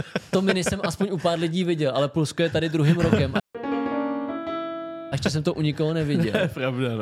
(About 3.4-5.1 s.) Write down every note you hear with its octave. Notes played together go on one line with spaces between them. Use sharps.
A#3
C#4
A#3
C#4
D4
E4
E4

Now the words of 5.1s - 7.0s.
ještě jsem to u nikoho neviděl. To je pravda, no.